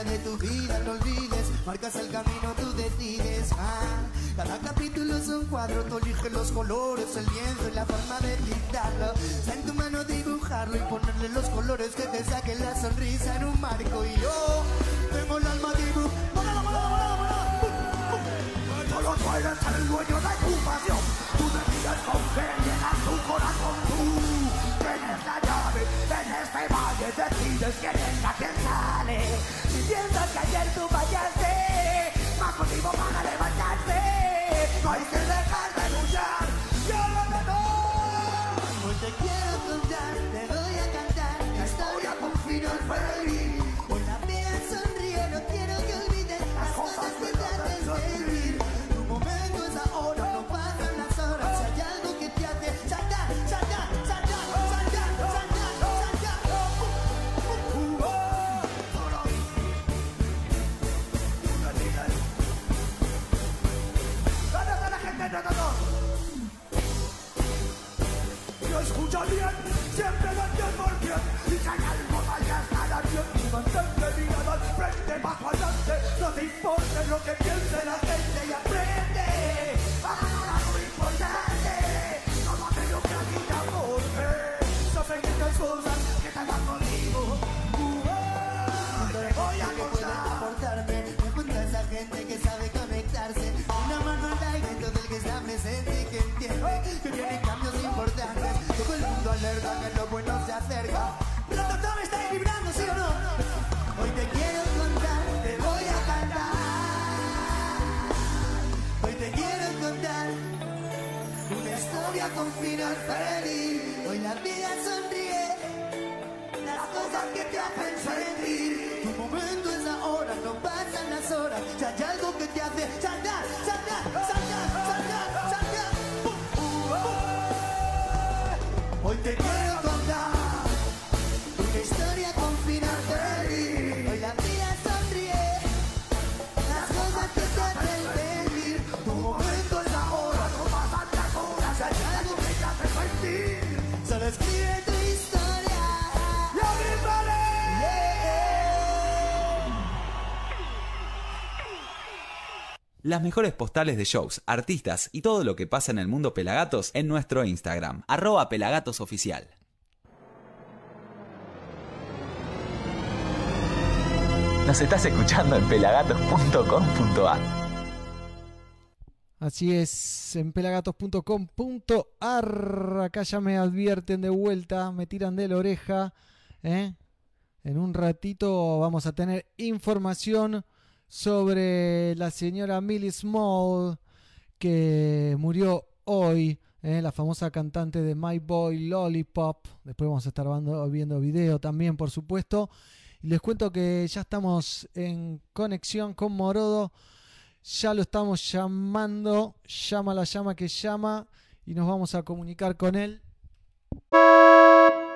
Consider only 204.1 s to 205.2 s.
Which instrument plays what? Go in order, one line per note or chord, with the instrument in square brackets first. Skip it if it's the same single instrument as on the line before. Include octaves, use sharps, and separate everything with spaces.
[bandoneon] E4 C#5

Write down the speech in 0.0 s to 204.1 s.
de tu vida, no olvides, marcas el camino, tú decides. Ah, cada capítulo es un cuadro, tú eliges los colores, el lienzo y la forma de pintarlo. Está en tu mano dibujarlo y ponerle los colores que te saquen la sonrisa en un marco. Y yo tengo el alma dibu. ¡Morado, morado, morado, morado! Solo tú eres el dueño de tu pasión. Tú decides con qué llenas tu corazón. Tú tienes la llave en este valle. Decides quién entra, quién sale. Si piensas que ayer tú fallaste, más motivo para levantarte. No hay que dejar de luchar. Yo lo noto. Hoy te quiero contar, te voy a cantar la historia con final feliz. las mejores postales de shows, artistas y todo lo que pasa en el mundo Pelagatos en nuestro Instagram, arroba pelagatosoficial. Nos estás escuchando en pelagatos.com.ar. Así es, en pelagatos.com.ar. Acá ya me advierten de vuelta, me tiran de la oreja. ¿eh? En un ratito vamos a tener información sobre la señora Millie Small, que murió hoy. ¿eh? La famosa cantante de My Boy Lollipop. Después vamos a estar viendo, video también, por supuesto. Y les cuento que ya estamos en conexión con Morodo. Ya lo estamos llamando. Llama la llama que llama. Y nos vamos a comunicar con él.